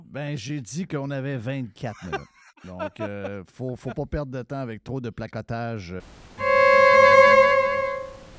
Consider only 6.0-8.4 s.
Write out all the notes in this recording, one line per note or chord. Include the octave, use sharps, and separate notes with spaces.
C5 C#5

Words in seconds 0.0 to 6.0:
Ben, j'ai dit qu'on avait 24 minutes. Donc, il faut, faut pas perdre de temps avec trop de placotage.